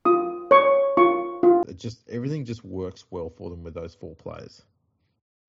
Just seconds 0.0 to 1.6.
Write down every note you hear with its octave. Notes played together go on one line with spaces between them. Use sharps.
F4 D#6
C#5 C#6
F4 C#6
F4